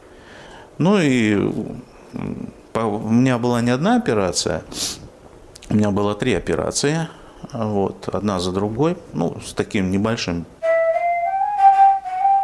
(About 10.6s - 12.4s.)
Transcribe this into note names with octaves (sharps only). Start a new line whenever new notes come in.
E5
F5
G5
G#5
G5
G5
F#5
G5